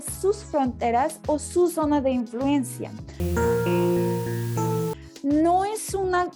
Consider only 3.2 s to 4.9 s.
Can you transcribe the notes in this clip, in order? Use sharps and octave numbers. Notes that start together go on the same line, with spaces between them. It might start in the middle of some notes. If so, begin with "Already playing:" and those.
Already playing: E2 F3
A#2 A#4
F3
A#2
A#2
E3 A4